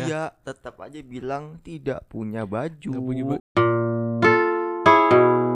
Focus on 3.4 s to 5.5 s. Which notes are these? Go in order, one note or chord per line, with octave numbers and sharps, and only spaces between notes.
A#2
F4 A4
E4 G#4 C#5
B2